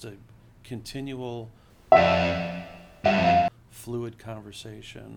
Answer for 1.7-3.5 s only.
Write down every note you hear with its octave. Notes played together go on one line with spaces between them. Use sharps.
E5
F2 D5
G2 E5
F2
F5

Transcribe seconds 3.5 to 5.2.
fluid conversation